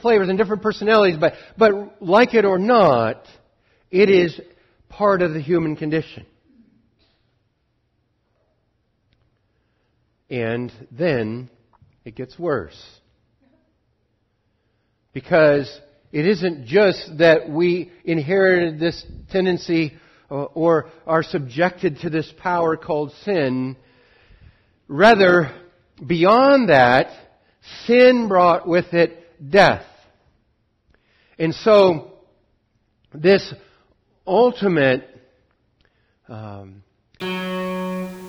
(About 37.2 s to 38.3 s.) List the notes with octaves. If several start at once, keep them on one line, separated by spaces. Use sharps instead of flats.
F#3